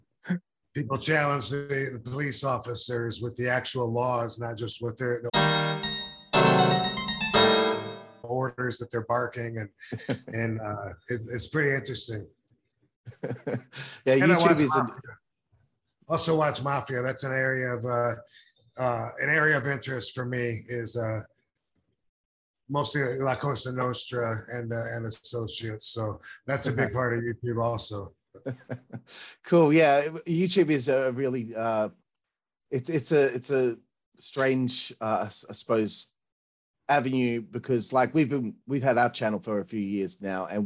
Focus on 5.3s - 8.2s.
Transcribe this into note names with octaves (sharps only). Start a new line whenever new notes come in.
D#3 G3 A#3 D#4 A#5
A#5
C3 D#3 F#3 A3 D4 A5
G5
F#5
A#5
A#5
C6
A#5
A5
A2 G3 A#3 D#4 D#5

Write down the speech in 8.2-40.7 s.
orders that they're barking, and and uh, it, it's pretty interesting. yeah, And YouTube is a, also watch Mafia. That's an area of uh, uh, an area of interest for me is uh, mostly La Costa Nostra and uh, and associates. So that's a big part of YouTube also. cool. Yeah, YouTube is a really uh, it's it's a it's a strange, uh, I suppose, avenue because like we've been we've had our channel for a few years now and